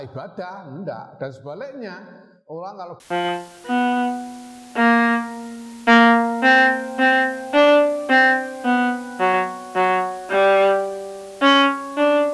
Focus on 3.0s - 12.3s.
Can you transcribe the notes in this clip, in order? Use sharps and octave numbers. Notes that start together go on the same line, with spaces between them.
F3
B3
A#3
A#3
C4
C4
D4
C4
B3
F#3
F#3
G3
C#4
D4